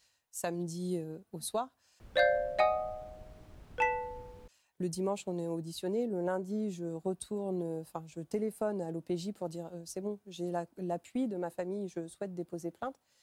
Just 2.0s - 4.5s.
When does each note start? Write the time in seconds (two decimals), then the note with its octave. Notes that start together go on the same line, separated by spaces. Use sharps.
2.16 C5 D5 F5 G6
2.59 D#5 F#5 G#5 D#6
3.78 B4 A5 B6